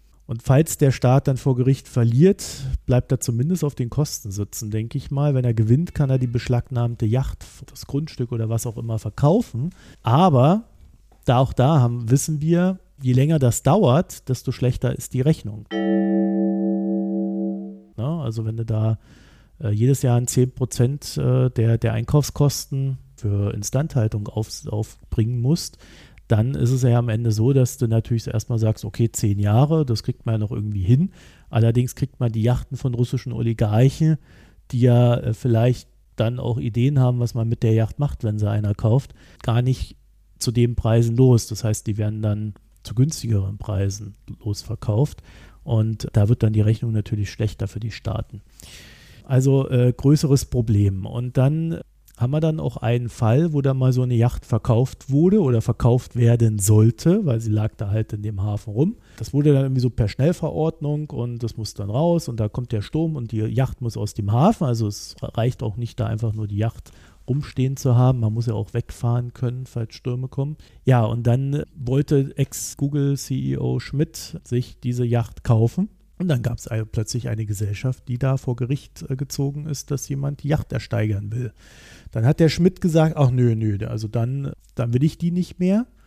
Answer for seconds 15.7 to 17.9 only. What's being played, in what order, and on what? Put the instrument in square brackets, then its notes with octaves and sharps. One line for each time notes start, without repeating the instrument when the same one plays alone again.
[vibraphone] G3 E4 A4 C#5 D#5 F5